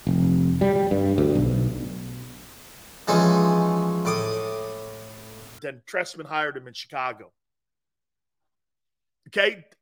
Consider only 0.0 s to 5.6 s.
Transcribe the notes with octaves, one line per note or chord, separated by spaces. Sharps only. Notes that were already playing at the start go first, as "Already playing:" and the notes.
F1
G3
G3
G2
D2
B1
E3 F3 G#3 C#4 D#4
A2 D6 D#6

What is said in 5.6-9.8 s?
Then Trestman hired him in Chicago. Okay,